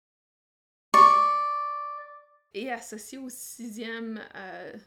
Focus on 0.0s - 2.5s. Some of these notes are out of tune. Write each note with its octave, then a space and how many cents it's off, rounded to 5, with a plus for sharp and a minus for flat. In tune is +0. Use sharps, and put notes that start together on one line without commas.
D5 +0 C#6 +0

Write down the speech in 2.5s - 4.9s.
est associé au sixième, euh,